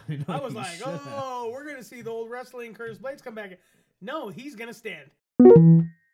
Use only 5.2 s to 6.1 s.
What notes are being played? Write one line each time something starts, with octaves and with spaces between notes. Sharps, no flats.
B3
F#4
A#4
E3